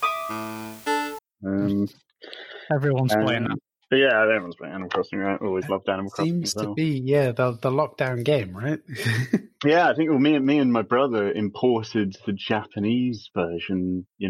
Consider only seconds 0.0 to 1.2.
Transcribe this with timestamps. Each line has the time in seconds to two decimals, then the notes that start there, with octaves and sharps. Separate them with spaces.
0.02 E5 D6 D#6
0.29 A2
0.86 D4 A4